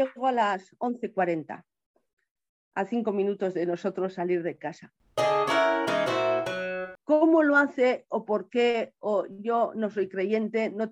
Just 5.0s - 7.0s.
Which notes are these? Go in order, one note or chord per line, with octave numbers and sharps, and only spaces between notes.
D3 G#4 D#5
C#4 E4 A#4 F#5
E3 G#3 C#4 D#4
A#2 E4 F#4 C5
F#3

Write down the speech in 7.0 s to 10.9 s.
¿Cómo lo hace o por qué? O yo no soy creyente, no